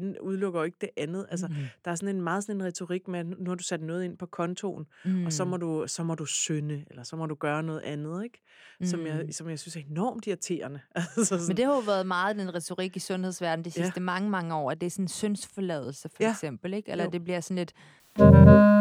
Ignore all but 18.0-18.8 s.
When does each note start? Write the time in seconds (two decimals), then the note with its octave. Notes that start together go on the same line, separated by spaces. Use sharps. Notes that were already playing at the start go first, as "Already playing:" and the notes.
18.19 F2 C3 D#3 F#3 G#3
18.32 G3
18.46 G#3